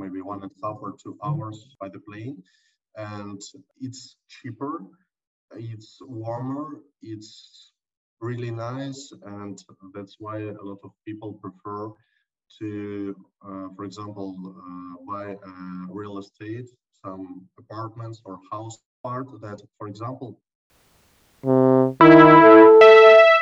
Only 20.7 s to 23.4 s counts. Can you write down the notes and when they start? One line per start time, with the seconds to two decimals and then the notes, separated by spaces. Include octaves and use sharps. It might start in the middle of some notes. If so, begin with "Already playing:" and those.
21.46 C3
22.01 D#3 E4
22.43 A4
22.81 E5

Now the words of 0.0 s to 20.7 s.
maybe one and a half or two hours by the plane and it's cheaper it's warmer it's really nice and that's why a lot of people prefer to uh, for example uh, buy uh, real estate some apartments or house part that, for example,